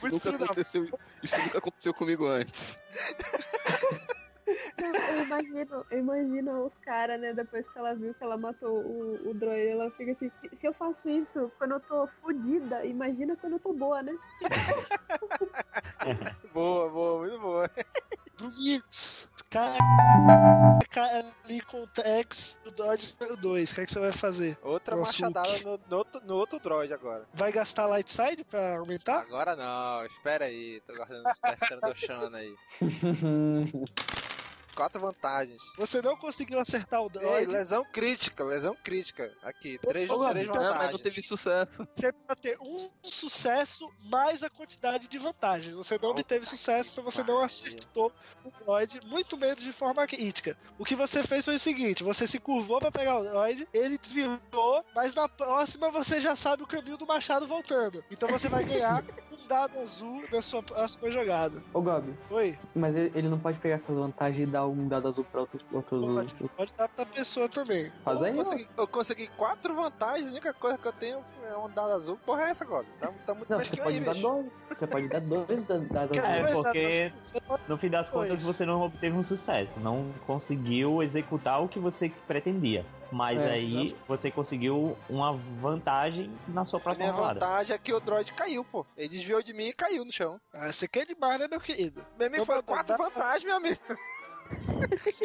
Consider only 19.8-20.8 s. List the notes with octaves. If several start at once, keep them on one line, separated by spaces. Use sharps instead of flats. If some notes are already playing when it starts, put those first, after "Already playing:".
Already playing: B2 G5 B5
F#5 A5
G3 D4
E5 G5
B2